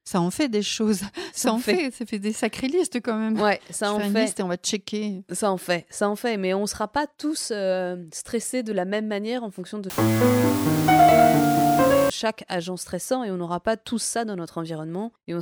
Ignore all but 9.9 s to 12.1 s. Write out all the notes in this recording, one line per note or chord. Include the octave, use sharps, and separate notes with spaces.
A2
B3
G2
D#3
D#4 F#5
F5
A#3 E5
F5
D3
D3
F#2 C5
C#5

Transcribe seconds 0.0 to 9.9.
Ça en fait des choses. Ça, en fait. Ça fait des sacrés listes quand même. Ouais, ça en fait. et on va checker. Ça en fait. Ça en fait. Mais on ne sera pas tous euh, stressés de la même manière en fonction de